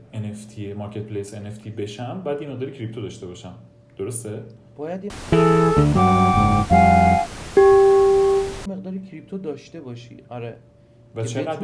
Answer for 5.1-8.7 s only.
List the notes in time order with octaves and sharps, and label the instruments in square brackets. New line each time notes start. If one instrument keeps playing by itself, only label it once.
[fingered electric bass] E3 [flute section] G#4 A4
[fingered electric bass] D2 D3
[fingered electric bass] G2 F#3 [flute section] F#5 G5 D6
[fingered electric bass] F#1 G#2
[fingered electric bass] F2 G3 [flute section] F5 F#5 G#5
[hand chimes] G4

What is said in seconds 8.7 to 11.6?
مقداری crypto داشته باشی. آره. و چقدر